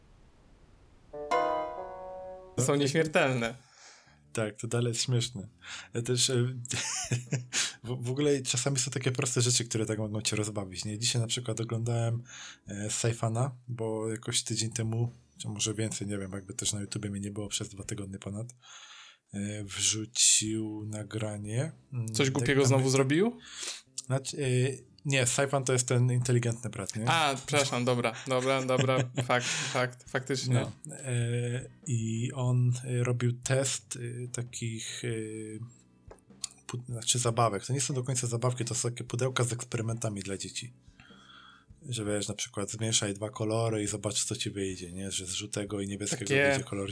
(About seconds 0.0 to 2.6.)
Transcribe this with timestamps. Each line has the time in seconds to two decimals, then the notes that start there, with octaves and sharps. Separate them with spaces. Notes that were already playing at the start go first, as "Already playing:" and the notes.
1.13 D3
1.31 D#3 F4 B4
1.78 F#3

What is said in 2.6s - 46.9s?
no, są nieśmiertelne. Tak, to dalej jest śmieszne. Ja też e, w, ogóle czasami są takie proste rzeczy, które tak mogą cię rozbawić. Nie? Dzisiaj na przykład oglądałem e, bo jakoś tydzień temu, czy może więcej, nie wiem, jakby też na YouTubie mnie nie było przez dwa tygodnie ponad, e, wrzucił nagranie. Mm, Coś głupiego znowu zrobił? Znaczy, e, nie, Saifan to jest ten inteligentny brat, nie? A, przepraszam, dobra, dobra, dobra, fakt, fakt, faktycznie. No, e, I on e, robił test e, takich znaczy zabawek. To nie są do końca zabawki, to są takie pudełka z eksperymentami dla dzieci że wiesz, na przykład zmieszaj dwa kolory i zobacz, co ci wyjdzie, nie? Że z żółtego i niebieskiego takie wyjdzie kolor